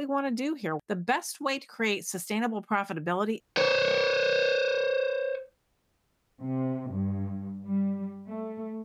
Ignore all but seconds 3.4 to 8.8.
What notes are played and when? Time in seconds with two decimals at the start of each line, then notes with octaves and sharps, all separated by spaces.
3.57 C5 C#5
6.43 C3
6.91 G2
7.66 G3
8.27 A3